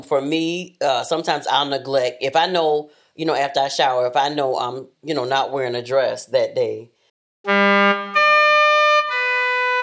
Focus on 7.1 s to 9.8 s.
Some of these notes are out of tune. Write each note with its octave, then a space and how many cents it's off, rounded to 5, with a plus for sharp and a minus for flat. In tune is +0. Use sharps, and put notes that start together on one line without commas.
G3 +35
D5 +40
B4 +15